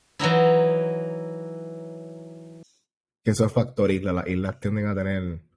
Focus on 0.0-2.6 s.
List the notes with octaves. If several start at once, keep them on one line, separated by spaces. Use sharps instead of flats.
E3 F#3 D#4 E4